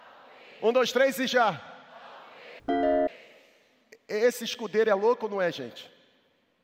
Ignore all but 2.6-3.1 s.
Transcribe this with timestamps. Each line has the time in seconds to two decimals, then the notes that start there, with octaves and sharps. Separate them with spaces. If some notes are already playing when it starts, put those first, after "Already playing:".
2.68 C#4 F4 A4 F5
2.83 D#5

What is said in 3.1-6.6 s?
Esse escudeiro é louco, não é, gente?